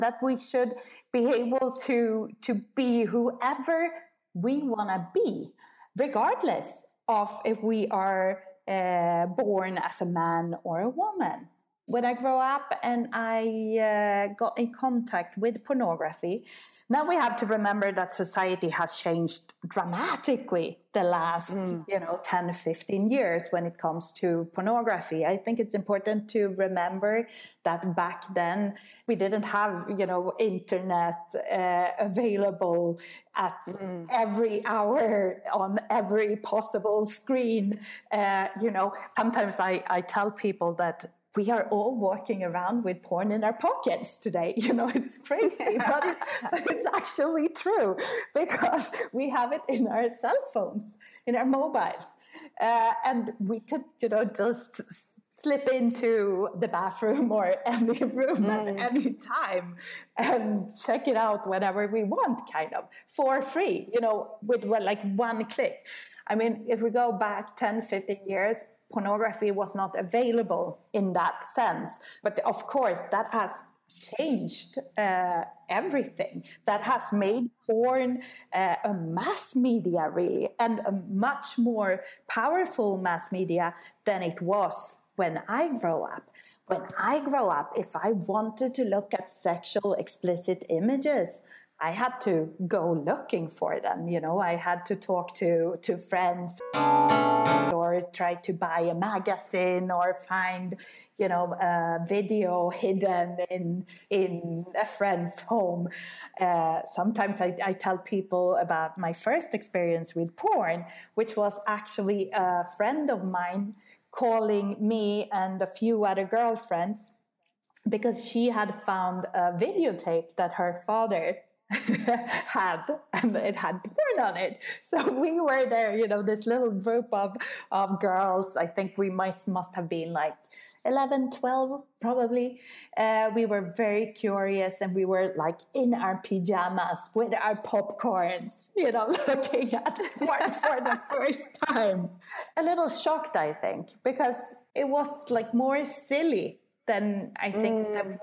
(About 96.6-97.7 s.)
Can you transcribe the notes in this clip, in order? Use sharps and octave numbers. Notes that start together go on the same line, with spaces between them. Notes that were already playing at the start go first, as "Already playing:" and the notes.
Already playing: B4 C#5
C#3 G#3 B3 D4
B2 A3 C#4 D5
C#3 F3 A3 D4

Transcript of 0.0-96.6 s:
that we should be able to, to be whoever we want to be, regardless of if we are uh, born as a man or a woman. When I grow up and I uh, got in contact with pornography, now we have to remember that society has changed dramatically the last mm. you know 10 15 years when it comes to pornography i think it's important to remember that back then we didn't have you know internet uh, available at mm. every hour on every possible screen uh, you know sometimes I, I tell people that we are all walking around with porn in our pockets today. You know, it's crazy, but, it, but, it's actually true because we have it in our cell phones, in our mobiles. Uh, and we could, you know, just slip into the bathroom or any room mm. at any time and check it out whenever we want, kind of for free, you know, with like one click. I mean, if we go back 10, 15 years, pornography was not available in that sense. But of course, that has changed uh, everything. That has made porn uh, a mass media, really, and a much more powerful mass media than it was when I grow up. When I grow up, if I wanted to look at sexual explicit images, I had to go looking for them. You know, I had to talk to, to friends